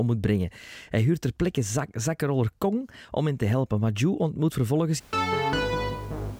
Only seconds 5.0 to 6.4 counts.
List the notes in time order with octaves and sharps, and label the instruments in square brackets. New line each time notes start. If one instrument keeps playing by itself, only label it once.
[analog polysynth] F#2 A4
C#3
G#1 B4
G#1
G#1
G#1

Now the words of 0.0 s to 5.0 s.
om moet brengen. Hij huurt ter plekke zak zakkenroller Kong om hen te helpen, maar Joe ontmoet vervolgens